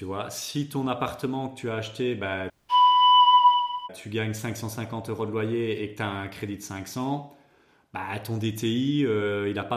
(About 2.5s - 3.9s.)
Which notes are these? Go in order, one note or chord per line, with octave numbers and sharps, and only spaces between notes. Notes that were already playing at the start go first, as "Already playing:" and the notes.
B5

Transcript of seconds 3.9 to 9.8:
tu gagnes 550 euros de loyer et que tu as un crédit de 500, bah, ton DTI, euh, il a pas